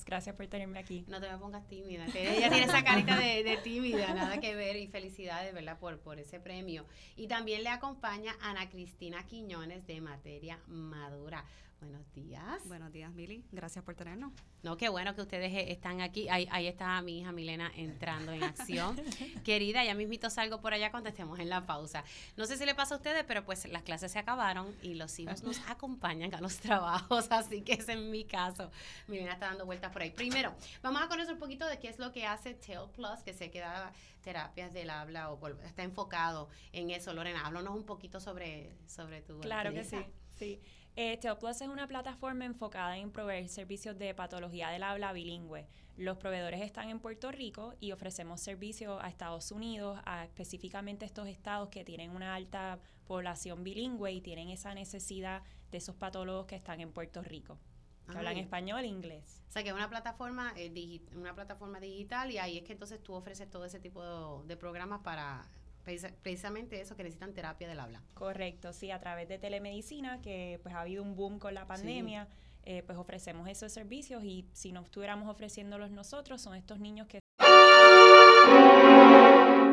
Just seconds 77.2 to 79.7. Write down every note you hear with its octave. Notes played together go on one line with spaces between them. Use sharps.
F#4 A#4 D5 F6
A#3 C4 C#4 F#4 G4 B4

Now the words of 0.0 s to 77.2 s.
Gracias por tenerme aquí. No te me pongas tímida. Ella tiene esa carita de, tímida, nada que ver. Y felicidades, ¿verdad?, por, por ese premio. Y también le acompaña Ana Cristina Quiñones de Materia Madura. Buenos días. Buenos días, Mili. Gracias por tenernos. No, qué bueno que ustedes eh, están aquí. Ahí, ahí está mi hija Milena entrando en acción. Querida, ya mismito salgo por allá cuando estemos en la pausa. No sé si le pasa a ustedes, pero pues las clases se acabaron y los hijos nos acompañan a los trabajos, así que ese es mi caso. Milena está dando vueltas por ahí. Primero, vamos a conocer un poquito de qué es lo que hace Tail Plus, que se queda terapias del habla o está enfocado en eso. Lorena, háblanos un poquito sobre, sobre tu Claro que sí, sí. Eh, Teoplus es una plataforma enfocada en proveer servicios de patología del habla bilingüe. Los proveedores están en Puerto Rico y ofrecemos servicios a Estados Unidos, a específicamente estos estados que tienen una alta población bilingüe y tienen esa necesidad de esos patólogos que están en Puerto Rico. Que hablan español e inglés. O sea, que es una plataforma, eh, una plataforma digital y ahí es que entonces tú ofreces todo ese tipo de programas para precisamente eso, que necesitan terapia del habla. Correcto, sí, a través de telemedicina, que pues ha habido un boom con la pandemia. Eh, pues ofrecemos esos servicios y si no estuviéramos ofreciéndolos nosotros, son estos niños que